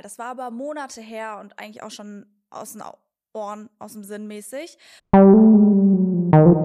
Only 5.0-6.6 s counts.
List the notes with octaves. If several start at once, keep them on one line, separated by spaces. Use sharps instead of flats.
G3
A3
G#3
G3
F#3
F3
D#3
F3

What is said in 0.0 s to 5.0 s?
Das war aber Monate her und eigentlich auch schon aus den Ohren aus dem Sinn mäßig.